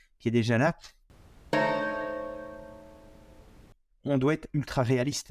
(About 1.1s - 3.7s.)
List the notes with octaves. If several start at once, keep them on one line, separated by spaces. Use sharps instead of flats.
A3 D#4 C5 C#5 D#5